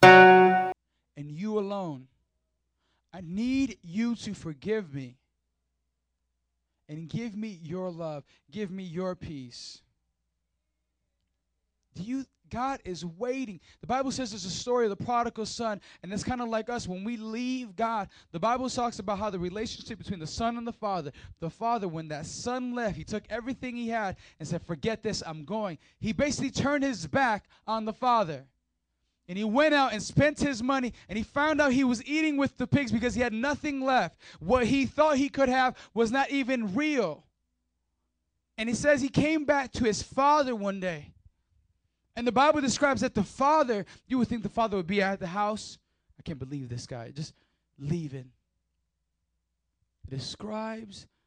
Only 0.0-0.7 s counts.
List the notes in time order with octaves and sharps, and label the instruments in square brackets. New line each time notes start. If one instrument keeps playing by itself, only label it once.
[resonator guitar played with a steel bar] F#3